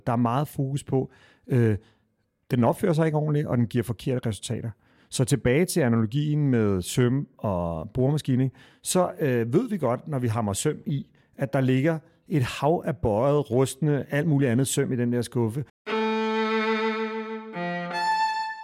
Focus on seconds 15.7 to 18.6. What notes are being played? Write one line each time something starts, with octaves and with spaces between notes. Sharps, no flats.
A3
F3
A5